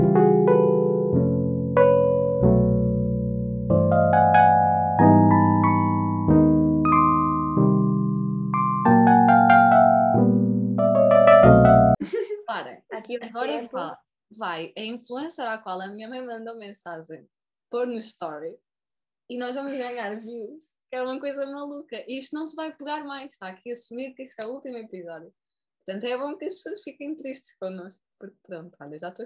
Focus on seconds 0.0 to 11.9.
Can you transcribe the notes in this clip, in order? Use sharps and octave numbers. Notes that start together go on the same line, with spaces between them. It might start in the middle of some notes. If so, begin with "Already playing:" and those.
Already playing: C#3 E3 G3 F4 G4
F#4 G#4
A4 B4
F2 C3 F3 A3 C#4
B4 C#5
C2 B2 F#3 A3
G2 E3 A3 C5 D5
D#5 F5
F#5 G#5
F#5 G#5
G#2 E3 G3 B3 D#4 G#5 A#5
A5 B5
B5 C#6
D#2 D#3 G#3 B3 D#4
D#6
C6 D6
C3 D#3 G3
C6 D6
A#2 F#3 A#3 G5 A5
F#5 G#5
F5 G5
F5 G5
E5 F#5
A#2 G3 B3
D5 E5
C#5 D#5
D5 E5
D5 E5
C2 B2 F#3 A3 C4 D#5 F5
E5 F#5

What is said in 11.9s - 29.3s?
Para, Aqui o Agora vai, vai a influencer à qual a minha mãe mandou mensagem pôr no story e nós vamos ganhar views, que é uma coisa maluca. E isto não se vai pegar mais, está aqui assumido que este é o último episódio. Portanto, é bom que as pessoas fiquem tristes connosco, porque pronto, olha, já estou a